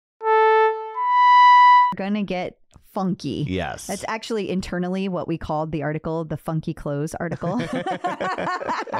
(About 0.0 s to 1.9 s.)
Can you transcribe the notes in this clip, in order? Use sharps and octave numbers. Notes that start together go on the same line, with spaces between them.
A4
B5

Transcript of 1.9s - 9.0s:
going to get funky. Yes. That's actually internally what we called the article, the funky clothes article.